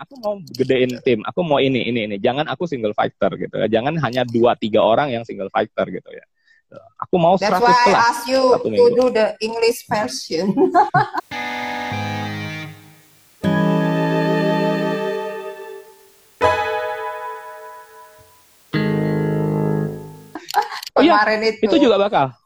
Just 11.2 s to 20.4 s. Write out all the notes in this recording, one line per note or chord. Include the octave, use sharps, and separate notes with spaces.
B3 D4 D#4 G#5
G#2 D#3 G5
E3 G3 C#4 G4 A4 D#5 A5 G#6
A4 B4 D#5 G#5 B5
G#1 D#3 G#3 A4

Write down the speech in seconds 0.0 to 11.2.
Aku mau gedein tim. Aku mau ini, ini, ini. Jangan aku single fighter gitu. ya. Jangan hanya dua tiga orang yang single fighter gitu ya. Aku mau That's 100 why I ask you to do the English version.